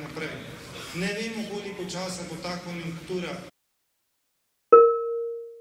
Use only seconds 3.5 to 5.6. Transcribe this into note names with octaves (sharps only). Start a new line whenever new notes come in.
A#4